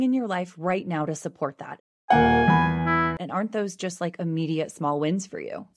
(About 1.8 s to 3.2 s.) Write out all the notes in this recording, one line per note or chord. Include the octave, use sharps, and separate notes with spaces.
D#1 A#3 F#5 G#5
E2 B5
E4